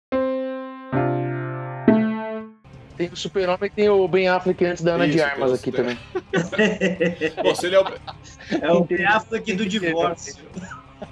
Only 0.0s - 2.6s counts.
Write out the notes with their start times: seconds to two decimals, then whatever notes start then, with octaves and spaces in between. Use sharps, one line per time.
0.12 C4
0.92 C3 D4 F4
1.88 A3